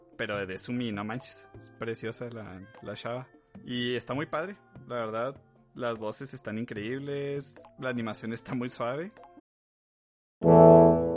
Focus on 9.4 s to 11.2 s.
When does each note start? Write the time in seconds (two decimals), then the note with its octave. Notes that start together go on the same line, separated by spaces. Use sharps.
10.43 E2 A2 E3 A3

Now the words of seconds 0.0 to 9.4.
Pero de Sumi, no manches, es preciosa la, la chava. Y está muy padre, la verdad. Las voces están increíbles, la animación está muy suave.